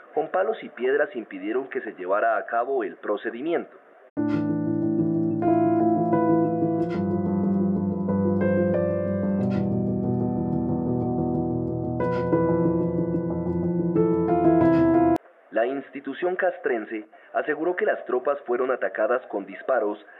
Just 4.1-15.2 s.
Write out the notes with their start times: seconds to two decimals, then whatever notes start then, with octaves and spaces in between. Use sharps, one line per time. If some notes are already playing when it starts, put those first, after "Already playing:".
4.17 A2 D4
4.34 E3
4.49 E3
4.66 A2
4.82 A2
4.98 E3
5.14 A2
5.31 E3
5.42 F4
5.47 A2 E4
5.64 E3
5.79 A2 F4
5.96 E3
6.12 E3 B4
6.29 E3
6.45 E3
6.62 E3
6.78 F3
6.94 G2
7.10 F3
7.26 G2
7.43 G2
7.59 F3
7.76 G2
7.92 G2
8.08 G2 B4
8.25 F3
8.41 F3 C5
8.57 F3
8.73 G2 D5
8.90 F3
9.06 G2
9.23 G2
9.39 B2
9.55 E2
9.71 B2
9.88 B2
10.04 B2
10.20 B2
10.37 E2
10.53 E2
10.69 E2
10.86 B2
11.02 B2
11.18 E2
11.34 E2
11.51 B2
11.68 B2
11.84 B2
12.00 F2 B4
12.16 F2
12.32 E3 B4
12.49 F2
12.65 E3
12.81 E3
12.98 E3
13.14 E3
13.30 F2
13.46 F2
13.63 F2
13.79 E3
13.95 E3 A4
14.12 F2
14.28 F2 F4
14.44 E3 E4
14.60 C3 E4
14.77 E2
14.94 F4